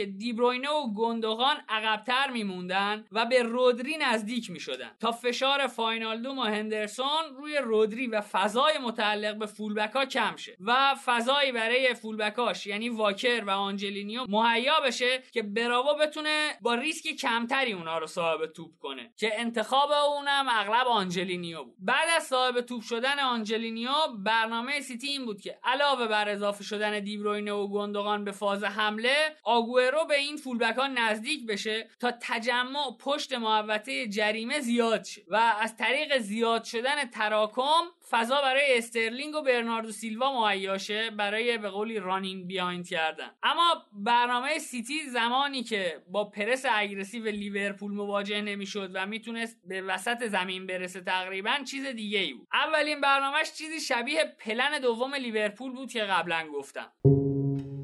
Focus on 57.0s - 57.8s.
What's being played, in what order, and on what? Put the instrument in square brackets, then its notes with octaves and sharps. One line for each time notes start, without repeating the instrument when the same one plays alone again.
[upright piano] C#3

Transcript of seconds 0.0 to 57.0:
دیبروینه و گندوغان عقبتر میموندن و به رودری نزدیک می‌شدن. تا فشار فاینالدوم و هندرسون روی رودری و فضای متعلق به فولبکا کم شه و فضایی برای فولبکاش یعنی واکر و آنجلینیو مهیا بشه که براوو بتونه با ریسک کمتری اونا رو صاحب توپ کنه. که انتخاب اونم اغلب آنجلینیو بود. بعد از صاحب توپ شدن آنجلینیو برنامه سیتی این بود که علاوه بر اضافه شدن دیبروینه و گندوغان به فاز حمله آگوئرو به این فولبک ها نزدیک بشه تا تجمع پشت محوطه جریمه زیاد شه و از طریق زیاد شدن تراکم فضا برای استرلینگ و برناردو سیلوا مهیا شه برای به قولی running beyond کردن. اما برنامه سیتی زمانی که با پرس aggressive لیورپول مواجه نمی‌شد و می‌تونست به وسط زمین برسه تقریبا چیز دیگه ای بود. اولین برنامهش چیزی شبیه پلن دوم لیورپول بود که قبلا گفتم.